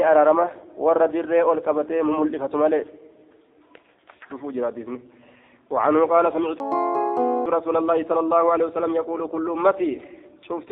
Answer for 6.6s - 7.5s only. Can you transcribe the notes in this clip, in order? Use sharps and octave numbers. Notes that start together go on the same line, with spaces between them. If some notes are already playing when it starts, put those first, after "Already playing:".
Already playing: A3 C#4
F4
G#4
B3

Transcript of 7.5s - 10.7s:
رسول الله صلى الله عليه وسلم يقول كل أمتي شفت